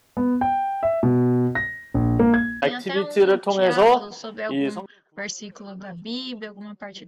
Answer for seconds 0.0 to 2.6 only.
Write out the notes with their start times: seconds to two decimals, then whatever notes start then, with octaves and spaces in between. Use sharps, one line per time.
0.17 B3
0.41 G5
0.83 E5
1.03 B2
1.55 A#6
1.94 A#1
2.19 A#3
2.34 G#6